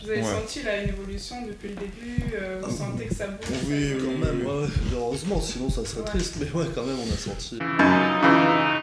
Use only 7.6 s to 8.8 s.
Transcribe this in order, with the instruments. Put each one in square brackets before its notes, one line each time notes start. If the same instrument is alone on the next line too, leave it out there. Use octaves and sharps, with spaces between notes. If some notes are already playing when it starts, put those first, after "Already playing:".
Already playing: [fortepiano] C#3 E3
[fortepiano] F#2 [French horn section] D#4
[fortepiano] C#3 E3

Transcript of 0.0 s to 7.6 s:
Vous avez senti là une évolution depuis le début euh, Vous ah, sentez que ça bouge? Oui, quand même. heureusement, sinon ça serait triste. Mais ouais, quand même, on a senti.